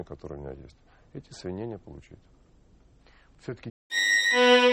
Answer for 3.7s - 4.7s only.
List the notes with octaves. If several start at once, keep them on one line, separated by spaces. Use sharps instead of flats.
A#6 B6
B3